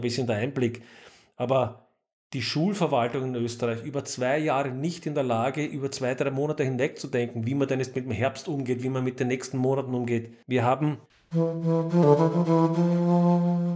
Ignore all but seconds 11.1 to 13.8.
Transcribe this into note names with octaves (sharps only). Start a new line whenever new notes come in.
E3
E3
F3
D3
E3
F3
E3
F3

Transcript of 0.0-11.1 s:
ein bisschen der Einblick. Aber die Schulverwaltung in Österreich über zwei Jahre nicht in der Lage, über zwei, drei Monate hinweg zu denken, wie man denn jetzt mit dem Herbst umgeht, wie man mit den nächsten Monaten umgeht. Wir haben